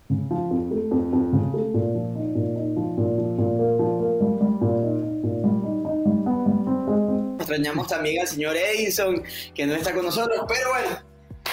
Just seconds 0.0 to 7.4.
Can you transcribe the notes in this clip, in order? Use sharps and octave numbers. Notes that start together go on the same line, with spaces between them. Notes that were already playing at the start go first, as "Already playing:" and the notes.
C#3
F3
F2
A3
F2
F2
C#3
A3
A#2
F3
D#4
A#2
D#4
F3
A#2
F3
A#2
A#3
F3
A#3
G3
G3
A#2
D#4
D#4
A#2
G3
D#4
D#4
G3
B3
G3
C4
G#3
C4